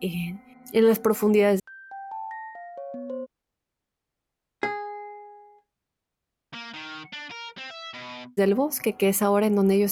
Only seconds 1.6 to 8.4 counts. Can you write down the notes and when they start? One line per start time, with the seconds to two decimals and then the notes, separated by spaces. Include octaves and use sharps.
1.67 G6
1.91 G5
2.11 A5
2.31 A#6
2.55 F5
2.77 C#5
2.94 B3
3.10 C5
4.63 G#4
6.54 A#3
6.74 D#3
7.13 D4
7.31 A#4
7.58 C4
7.70 E5
7.94 B2